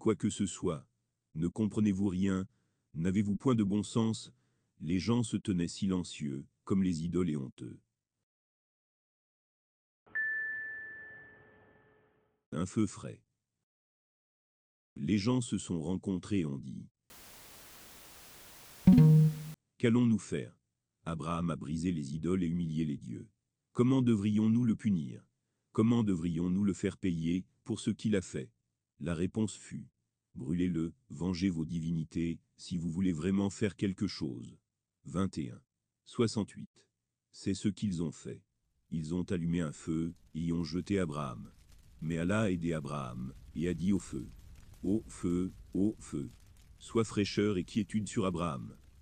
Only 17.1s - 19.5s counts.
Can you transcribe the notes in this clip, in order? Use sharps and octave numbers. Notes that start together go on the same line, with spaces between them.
F#3
B3
D#3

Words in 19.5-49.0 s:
Qu'allons-nous faire? Abraham a brisé les idoles et humilié les dieux. Comment devrions-nous le punir Comment devrions-nous le faire payer pour ce qu'il a fait? La réponse fut, Brûlez-le, vengez vos divinités, si vous voulez vraiment faire quelque chose. 21. 68. C'est ce qu'ils ont fait. Ils ont allumé un feu, et y ont jeté Abraham. Mais Allah a aidé Abraham, et a dit au feu. Ô feu, ô feu. Sois fraîcheur et quiétude sur Abraham.